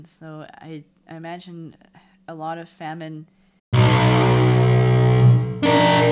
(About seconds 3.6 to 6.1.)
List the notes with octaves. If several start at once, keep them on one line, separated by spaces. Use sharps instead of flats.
B1
D4 A#4